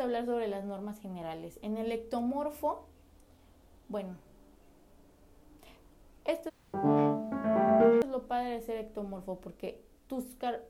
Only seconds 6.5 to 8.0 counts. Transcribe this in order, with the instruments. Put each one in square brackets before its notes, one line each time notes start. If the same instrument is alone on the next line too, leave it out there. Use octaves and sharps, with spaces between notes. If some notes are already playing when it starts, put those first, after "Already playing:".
[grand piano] G3
[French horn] D3 [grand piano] A3
[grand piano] C#4
A3
G3
A3
A#3